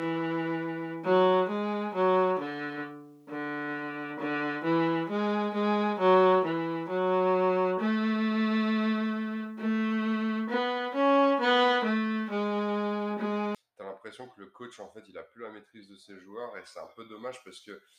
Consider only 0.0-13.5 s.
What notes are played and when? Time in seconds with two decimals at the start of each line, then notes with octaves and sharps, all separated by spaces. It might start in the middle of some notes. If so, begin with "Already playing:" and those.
Already playing: E3
1.04 F#3
1.49 G#3
1.94 F#3
2.39 D3
3.29 D3
4.19 D3
4.64 E3
5.09 G#3
5.54 G#3
5.99 F#3
6.44 E3
6.89 F#3
7.79 A3
9.58 A3
10.49 B3
10.94 C#4
11.40 B3
11.84 A3
12.30 G#3
13.19 G#3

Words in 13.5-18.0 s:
Tu as l'impression que le coach, en fait, il a plus la maîtrise de ses joueurs et c'est un peu dommage parce que